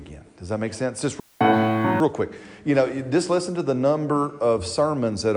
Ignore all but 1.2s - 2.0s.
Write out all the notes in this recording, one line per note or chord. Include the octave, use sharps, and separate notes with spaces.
A2 F#5
F#3